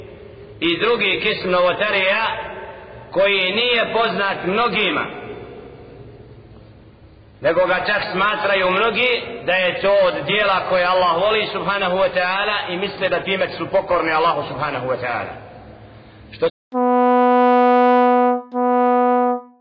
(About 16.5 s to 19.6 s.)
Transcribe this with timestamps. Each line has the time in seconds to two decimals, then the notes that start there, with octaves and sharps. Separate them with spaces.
16.75 B3
18.54 B3